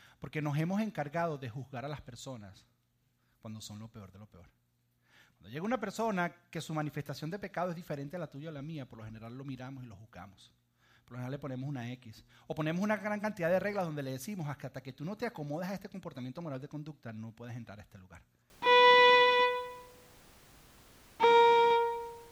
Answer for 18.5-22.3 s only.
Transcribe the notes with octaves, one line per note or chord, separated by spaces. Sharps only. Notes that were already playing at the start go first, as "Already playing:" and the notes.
B4
A#4